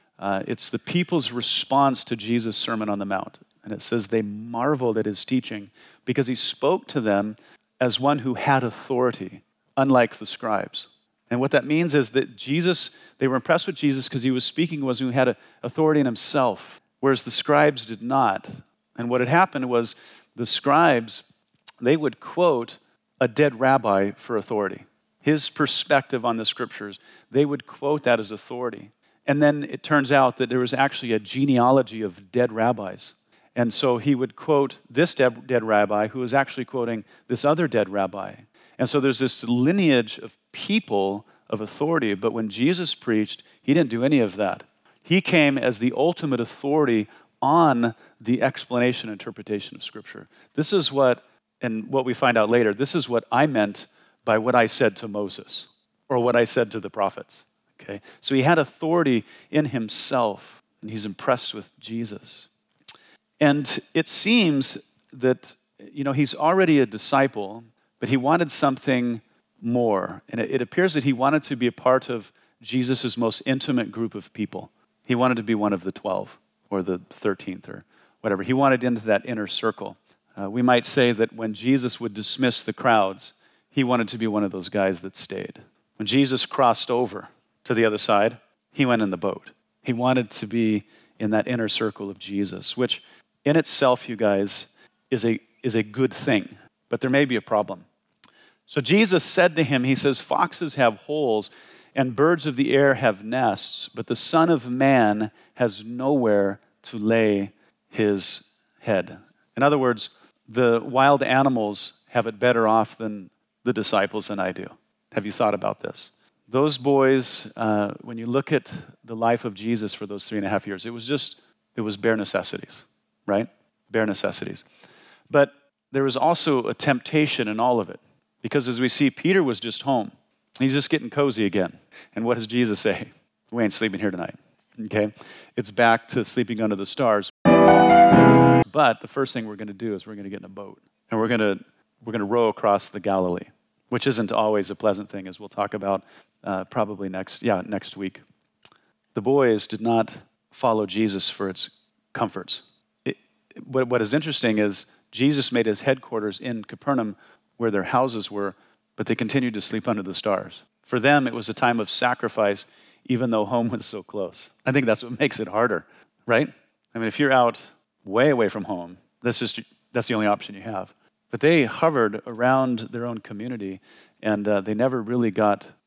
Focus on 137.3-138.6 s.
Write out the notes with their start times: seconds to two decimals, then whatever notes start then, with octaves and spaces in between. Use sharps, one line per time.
137.45 E3 G3 B3 D5
137.68 F#5
137.89 F5
138.11 C3 E3 G#3 B3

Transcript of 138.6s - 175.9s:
But the first thing we're going to do is we're going to get in a boat. And we're going to, we're going to row across the Galilee, which isn't always a pleasant thing, as we'll talk about uh, probably next, yeah, next week. The boys did not follow Jesus for its comforts. It, what, what is interesting is Jesus made his headquarters in Capernaum, where their houses were, but they continued to sleep under the stars. For them, it was a time of sacrifice, even though home was so close. I think that's what makes it harder, right? I mean, if you're out way away from home, that's just that's the only option you have. But they hovered around their own community, and uh, they never really got